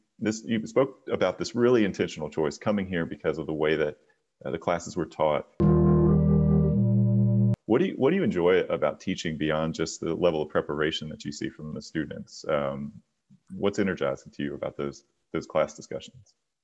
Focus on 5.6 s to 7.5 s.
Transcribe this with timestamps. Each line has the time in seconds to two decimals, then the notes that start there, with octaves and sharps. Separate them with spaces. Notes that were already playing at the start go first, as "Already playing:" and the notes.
Already playing: D#2 D#3 G3 F4
6.08 G4
6.70 A#2 G3